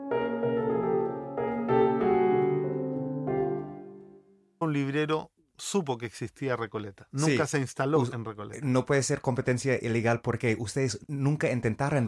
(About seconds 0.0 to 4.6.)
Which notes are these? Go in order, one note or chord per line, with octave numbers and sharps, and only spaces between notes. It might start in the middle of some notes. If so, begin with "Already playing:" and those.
Already playing: C#4
A#3 G#4 A#4
C#3 A#4
A4
G#4
F3
G4 A4
C#4
A#3 G#4 A#4
C#3 G4 A4
G3 F#4 G#4
D3
C4
D3
G3 F4 G4